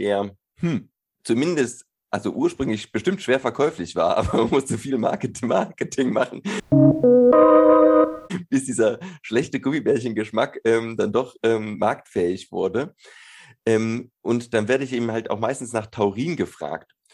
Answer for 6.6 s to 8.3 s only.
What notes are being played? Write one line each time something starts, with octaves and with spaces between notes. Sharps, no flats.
C#3 D#4
B3
D#4 B4 C5 D#5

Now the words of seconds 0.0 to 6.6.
der hm, zumindest also ursprünglich bestimmt schwer verkäuflich war, aber man musste viel Marketing machen,